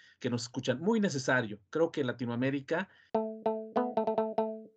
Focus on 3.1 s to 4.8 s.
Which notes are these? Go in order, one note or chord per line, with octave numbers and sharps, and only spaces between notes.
A3
A3
A3 B3
A3
A3
A3
A3